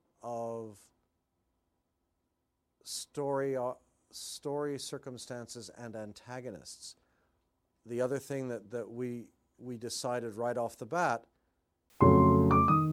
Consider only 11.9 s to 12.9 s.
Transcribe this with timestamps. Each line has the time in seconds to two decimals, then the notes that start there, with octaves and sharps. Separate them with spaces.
12.01 F2 C#3 F#3 A3 C6
12.51 D6
12.68 D#3 D#6